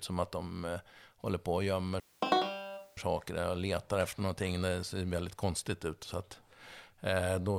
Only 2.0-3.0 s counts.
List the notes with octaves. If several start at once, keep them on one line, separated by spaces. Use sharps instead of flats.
C4
F#4
G3